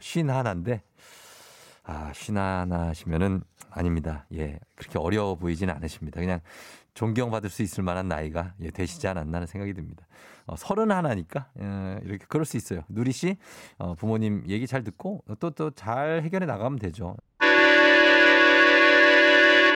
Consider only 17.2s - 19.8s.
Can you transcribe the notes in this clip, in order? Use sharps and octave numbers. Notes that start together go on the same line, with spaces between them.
D4 E4 F#4 B4 C#5 D5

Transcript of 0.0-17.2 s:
쉰 하나인데 아, 쉰 하나시면은 아닙니다. 예. 그렇게 어려워 보이지는 않으십니다. 그냥 존경받을 수 있을 만한 나이가 예, 되시지 않았나 하는 생각이 듭니다. 어, 서른 하나니까, 예, 이렇게 그럴 수 있어요. 누리 씨, 어, 부모님 얘기 잘 듣고 또 또 잘 해결해 나가면 되죠.